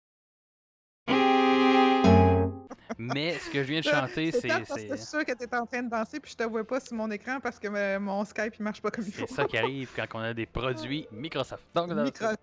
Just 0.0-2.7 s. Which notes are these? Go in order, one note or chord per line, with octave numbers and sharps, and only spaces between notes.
C4 G4 G#4
F#2 A3 G#5